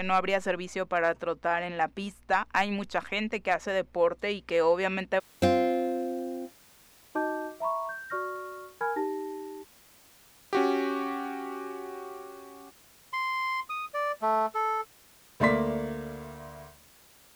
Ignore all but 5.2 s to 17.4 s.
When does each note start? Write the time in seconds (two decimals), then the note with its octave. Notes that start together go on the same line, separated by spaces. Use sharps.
5.42 C4 F4
7.15 D#4 F#4 D#5 A5 D6 G6
7.60 E5 A#5 B5 C#6
7.89 G6
8.10 F#4 D5 C#6 F6 A#6
8.81 A#4 G#5 B5 F6 G#6
8.96 D#4 G4 A5 A#6
10.53 C#4 F#4 G4
13.13 C6
13.69 D#6
13.94 D5
14.22 A3
14.55 A4
15.40 D2 A3 A#3 D5 C6 B6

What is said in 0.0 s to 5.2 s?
no habría servicio para trotar en la pista. Hay mucha gente que hace deporte y que obviamente